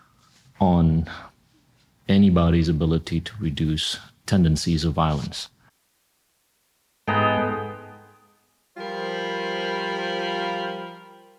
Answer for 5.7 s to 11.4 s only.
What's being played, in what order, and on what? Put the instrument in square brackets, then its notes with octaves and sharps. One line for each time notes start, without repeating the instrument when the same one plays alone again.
[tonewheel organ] G#2 A4 G5 [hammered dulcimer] G#3 B3 A#5
[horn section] F3 G3 F4 A#4 C5 B5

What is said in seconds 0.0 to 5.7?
on anybody's ability to reduce tendencies of violence,